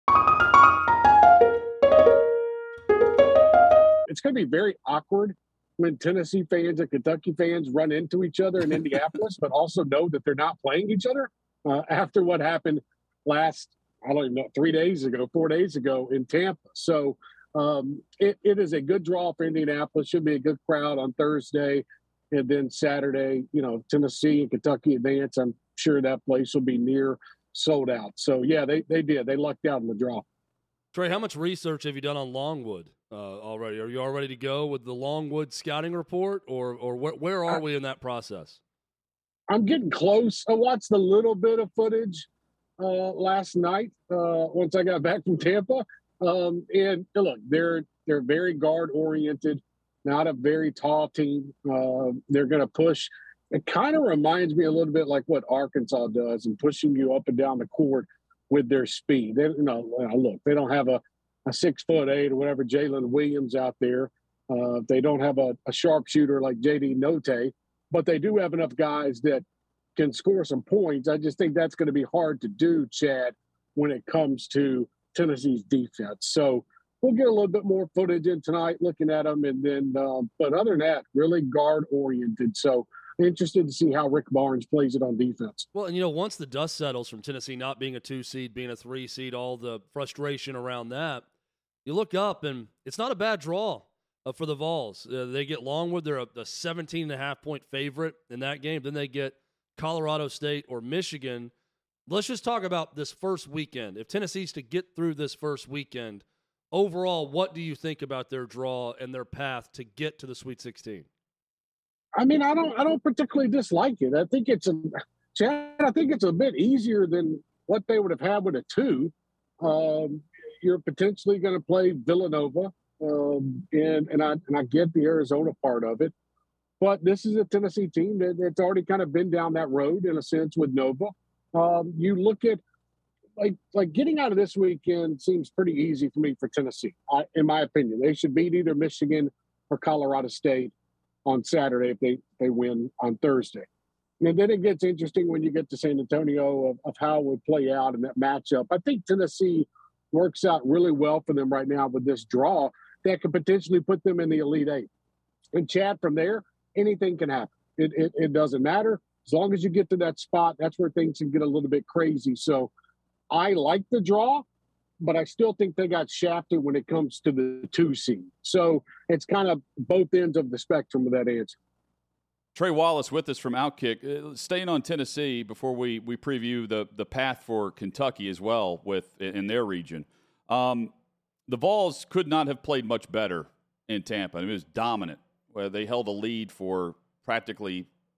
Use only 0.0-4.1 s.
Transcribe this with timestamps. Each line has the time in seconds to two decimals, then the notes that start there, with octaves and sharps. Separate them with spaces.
0.08 C#6
0.15 D#6
0.27 D#6
0.40 F6
0.54 C#6
0.63 D#6
0.88 A#5
1.05 G#5
1.23 F5
1.41 A#4
1.82 C#5
1.92 D#5
1.99 C#5
2.06 A#4
2.89 G#4
3.01 A#4
3.18 C#5
3.35 D#5
3.54 F5
3.71 D#5